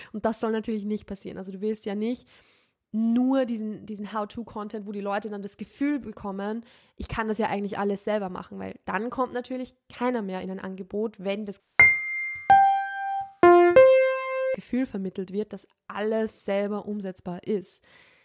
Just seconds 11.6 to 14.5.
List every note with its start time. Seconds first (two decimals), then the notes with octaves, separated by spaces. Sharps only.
11.80 C7
12.50 G5
13.43 F4
13.76 C5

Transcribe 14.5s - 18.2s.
Gefühl vermittelt wird, dass alles selber umsetzbar ist.